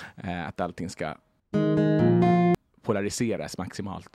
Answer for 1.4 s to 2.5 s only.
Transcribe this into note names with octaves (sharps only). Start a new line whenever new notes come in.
D#3 G#3
G#3
A#2 F3
F4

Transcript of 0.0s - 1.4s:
Eh, att allting ska